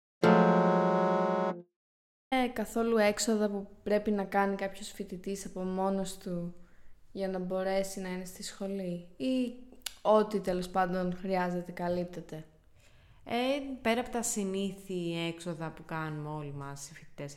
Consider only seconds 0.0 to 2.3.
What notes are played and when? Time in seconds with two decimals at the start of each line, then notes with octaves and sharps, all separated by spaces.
0.24 F3 F#3 G#3 A3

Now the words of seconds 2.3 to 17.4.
καθόλου έξοδα που πρέπει να κάνει κάποιος φοιτητής από μόνος του για να μπορέσει να είναι στη σχολή ή ό,τι τέλος πάντων χρειάζεται καλύπτεται. Ε, πέρα από τα συνήθη έξοδα που κάνουμε όλοι μας οι φοιτητές,